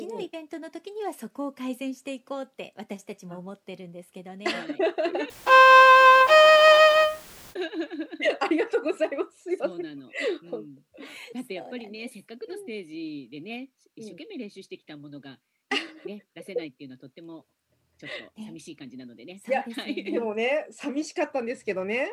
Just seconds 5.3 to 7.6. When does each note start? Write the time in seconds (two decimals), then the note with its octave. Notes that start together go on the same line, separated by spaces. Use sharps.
5.48 C5
6.28 D#5